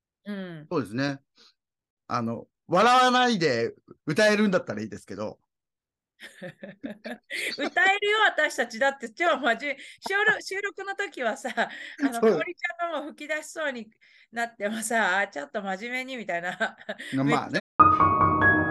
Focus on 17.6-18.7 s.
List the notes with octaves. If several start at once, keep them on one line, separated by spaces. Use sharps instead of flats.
D#6
C#6
C#6
G#6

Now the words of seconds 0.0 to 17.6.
うん。そうですね。あの、笑わないで歌えるんだったらいいですけど、歌えるよ、私たち。だって超真面目。収録 収録の時はさ、あの、かおりちゃんがもう吹き出しそうになってもさ、あちょっと真面目にみたいな。まあね真。